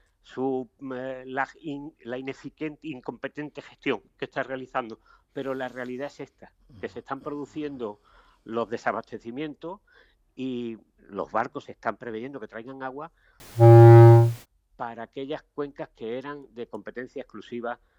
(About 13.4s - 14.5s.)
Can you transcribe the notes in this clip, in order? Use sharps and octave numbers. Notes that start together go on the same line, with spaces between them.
A#2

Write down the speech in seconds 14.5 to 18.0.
para aquellas cuencas que eran de competencia exclusiva